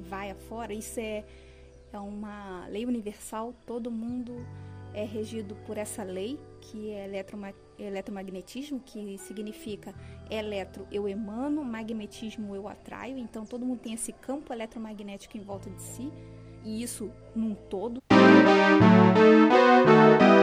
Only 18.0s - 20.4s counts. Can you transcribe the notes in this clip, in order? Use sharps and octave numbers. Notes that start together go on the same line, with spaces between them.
A2 G3 C4 D#4 G4
G3 D#4 G4
A2 F#3 A3
A3 D#4 A4
B3 F#4 C5
D#3 A3 D#4 F#4 A4
G3 B3 E4 G4 D#5